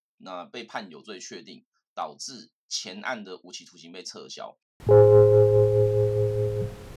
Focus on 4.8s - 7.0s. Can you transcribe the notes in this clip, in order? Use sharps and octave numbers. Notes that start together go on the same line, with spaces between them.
A2 G#4 C5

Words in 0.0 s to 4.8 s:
那被判有罪确定，导致前案的无期徒刑被撤销。